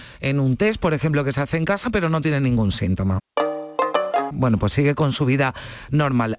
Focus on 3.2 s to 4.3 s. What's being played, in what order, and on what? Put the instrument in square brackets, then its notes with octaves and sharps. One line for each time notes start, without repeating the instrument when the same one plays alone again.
[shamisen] D#3 D5
D#3 C5
F#3 D5
C#3 G#4 F5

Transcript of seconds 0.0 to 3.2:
en un test, por ejemplo, que se hace en casa, pero no tiene ningún síntoma.